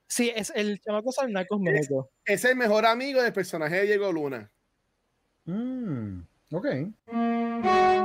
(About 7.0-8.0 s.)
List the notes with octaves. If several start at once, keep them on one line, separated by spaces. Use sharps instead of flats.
A#3
G#3 F#4